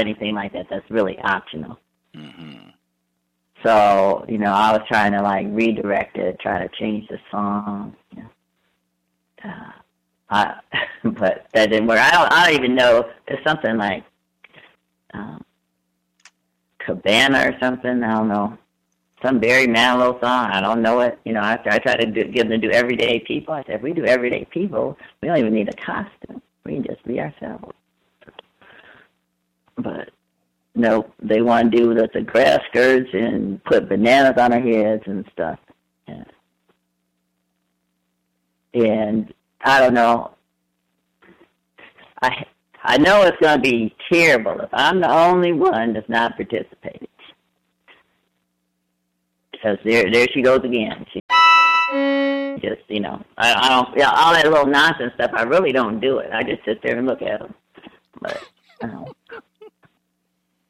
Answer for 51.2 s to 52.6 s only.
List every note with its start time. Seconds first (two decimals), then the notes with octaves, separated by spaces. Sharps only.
51.31 B5 E6
51.90 C#4